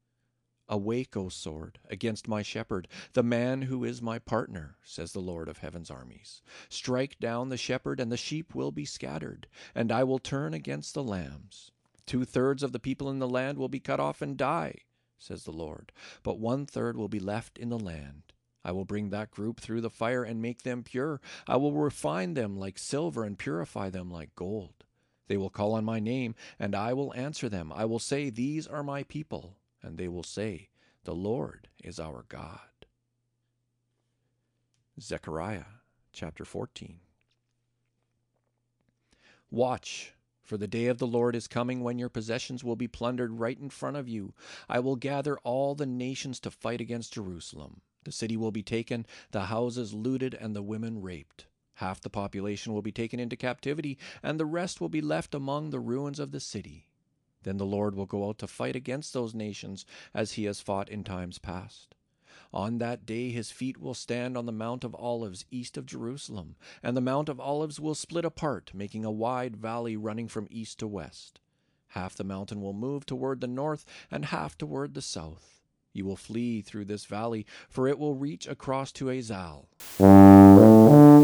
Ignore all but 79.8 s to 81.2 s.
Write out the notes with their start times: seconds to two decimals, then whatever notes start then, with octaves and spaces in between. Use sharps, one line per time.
80.01 G2
80.59 A2
80.88 D3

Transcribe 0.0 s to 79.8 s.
Awake, O sword, against my shepherd, the man who is my partner, says the Lord of heaven's armies. Strike down the shepherd, and the sheep will be scattered, and I will turn against the lambs. Two thirds of the people in the land will be cut off and die, says the Lord, but one third will be left in the land. I will bring that group through the fire and make them pure. I will refine them like silver and purify them like gold. They will call on my name, and I will answer them. I will say, These are my people. And they will say, The Lord is our God. Zechariah chapter 14. Watch, for the day of the Lord is coming when your possessions will be plundered right in front of you. I will gather all the nations to fight against Jerusalem. The city will be taken, the houses looted, and the women raped. Half the population will be taken into captivity, and the rest will be left among the ruins of the city. Then the Lord will go out to fight against those nations as he has fought in times past. On that day his feet will stand on the Mount of Olives east of Jerusalem, and the Mount of Olives will split apart, making a wide valley running from east to west. Half the mountain will move toward the north, and half toward the south. You will flee through this valley, for it will reach across to Azal.